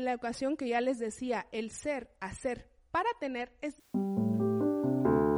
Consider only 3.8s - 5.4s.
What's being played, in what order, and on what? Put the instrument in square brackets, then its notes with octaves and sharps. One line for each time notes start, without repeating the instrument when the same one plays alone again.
[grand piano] G3
A2
G4
D4
C3
D2